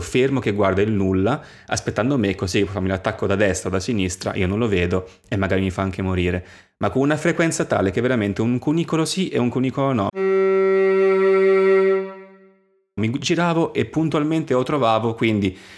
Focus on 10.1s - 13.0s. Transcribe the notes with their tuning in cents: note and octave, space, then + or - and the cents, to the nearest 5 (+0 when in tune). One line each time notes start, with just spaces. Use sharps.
G3 -35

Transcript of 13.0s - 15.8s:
Mi giravo e puntualmente lo trovavo, quindi